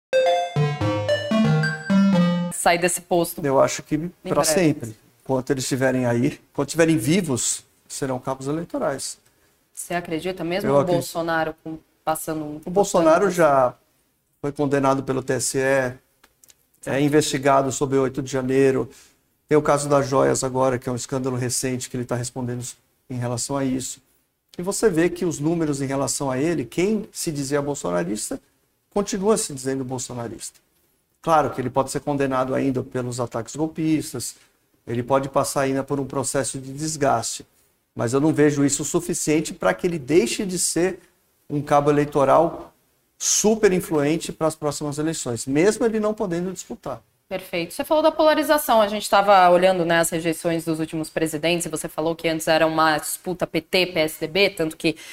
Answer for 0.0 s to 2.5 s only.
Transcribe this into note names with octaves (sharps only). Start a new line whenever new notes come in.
C5
F5
D3
G#2
D5
A3
D#3
G6
G3
F3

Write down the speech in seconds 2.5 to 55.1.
sair desse posto. Eu acho que para sempre. Enquanto eles estiverem aí, enquanto estiverem vivos, serão cabos eleitorais. Você acredita mesmo Eu o. Bolsonaro passando um. O Bolsonaro já foi condenado pelo TSE, é investigado sobre o 8 de janeiro. Tem o caso das joias agora, que é um escândalo recente que ele está respondendo em relação a isso. E você vê que os números em relação a ele, quem se dizia bolsonarista, continua se dizendo bolsonarista. Claro que ele pode ser condenado ainda pelos ataques golpistas, ele pode passar ainda por um processo de desgaste, mas eu não vejo isso suficiente para que ele deixe de ser um cabo eleitoral super influente para as próximas eleições, mesmo ele não podendo disputar. Perfeito. Você falou da polarização. A gente estava olhando né, as rejeições dos últimos presidentes e você falou que antes era uma disputa PT-PSDB, tanto que